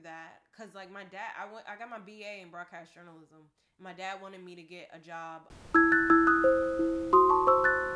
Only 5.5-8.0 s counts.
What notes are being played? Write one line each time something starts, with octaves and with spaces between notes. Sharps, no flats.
E4 E6 G#6
F#6 A6
E4 E6 G#6
D#6 F#6
C5
E4
F#4 C6 D#6
A5 C#6
C5 C#6 E6
F#6 A6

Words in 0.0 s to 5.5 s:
that cuz like my dad I went I got my BA in broadcast journalism. My dad wanted me to get a job